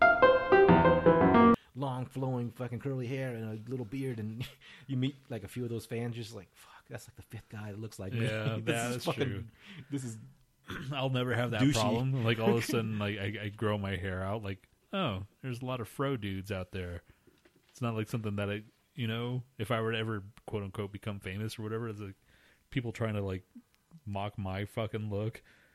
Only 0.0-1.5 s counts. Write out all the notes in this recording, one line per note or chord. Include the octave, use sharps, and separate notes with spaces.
F5
C5
G4
E2
C5
E3
F#2
A#3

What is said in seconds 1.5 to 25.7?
long, flowing, fucking curly hair and a little beard." And you meet like a few of those fans, just like, "Fuck, that's like the fifth guy that looks like me." Yeah, This that is is fucking- true. This is I'll never have that Douchey. problem. Like all of a sudden, like I, I grow my hair out. Like oh, there's a lot of fro dudes out there. It's not like something that I, you know, if I were to ever quote unquote become famous or whatever, it's like people trying to like mock my fucking look.